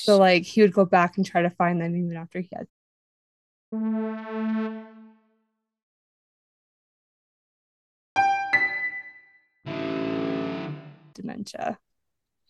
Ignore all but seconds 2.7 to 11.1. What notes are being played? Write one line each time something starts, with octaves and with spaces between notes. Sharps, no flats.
A3
G5
B6
A1 D3 E4